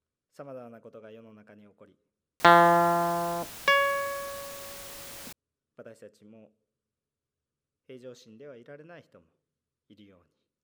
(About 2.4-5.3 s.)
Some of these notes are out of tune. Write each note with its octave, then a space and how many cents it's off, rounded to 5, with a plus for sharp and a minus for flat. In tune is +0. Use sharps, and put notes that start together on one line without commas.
F3 -35
C#5 +15